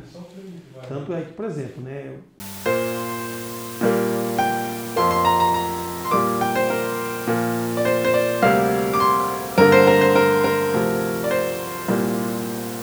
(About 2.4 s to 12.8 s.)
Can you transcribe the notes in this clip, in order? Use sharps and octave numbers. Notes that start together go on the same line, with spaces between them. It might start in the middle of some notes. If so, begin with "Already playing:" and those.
Already playing: G2
A#2 A#3 C5
A#2 G3 A#3
G5
F2 F3 A#3 C6
C6
A#5
A#5
A#5
C6
A#2 G3 A#3 D6
G5
C5
A#4
A#2 F3 A#3
D5
C5
C5
D5
D2 C3 G3 A#3 F5
D6
C6
G2 D3 A#3 A#4
C5
A#4
C5
A#4
A#4
D2 C3 F3
D5
C5
C2 A#2 G3 A#3